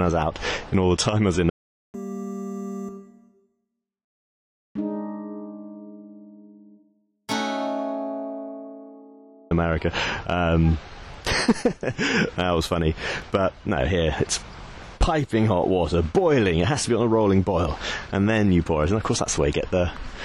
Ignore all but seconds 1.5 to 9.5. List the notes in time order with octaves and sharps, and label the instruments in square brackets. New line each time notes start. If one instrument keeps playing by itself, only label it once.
[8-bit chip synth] G3 A#3 G4
[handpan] G#3 D4 D#4
[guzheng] A3 C#4 D#4 F#4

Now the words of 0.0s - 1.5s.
I was out in all the time I was in